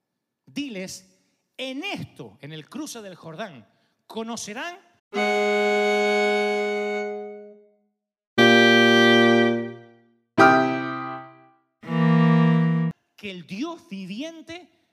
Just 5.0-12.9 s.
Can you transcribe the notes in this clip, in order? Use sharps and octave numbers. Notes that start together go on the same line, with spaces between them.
G#3 F#5
A#2 G4
C3 E4 G4 G5 D#6 F6
E3 A#3